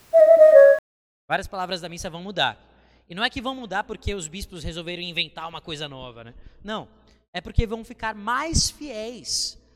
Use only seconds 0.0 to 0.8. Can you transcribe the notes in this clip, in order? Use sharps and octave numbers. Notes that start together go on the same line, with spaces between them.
E5
D#5
E5
D#5
C#5